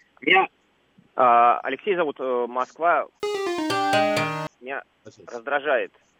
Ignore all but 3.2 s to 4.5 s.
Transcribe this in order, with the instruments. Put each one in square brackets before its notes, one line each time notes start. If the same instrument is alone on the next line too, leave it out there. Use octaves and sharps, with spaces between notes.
[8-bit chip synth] G#4
G4
F4
D#4
[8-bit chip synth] D4 [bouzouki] G4
[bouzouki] G#3
D#3